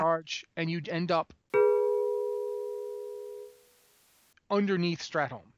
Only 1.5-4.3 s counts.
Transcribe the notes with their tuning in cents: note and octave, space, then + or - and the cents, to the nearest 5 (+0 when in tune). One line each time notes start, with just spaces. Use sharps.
G#4 +0 B4 -15 B5 -35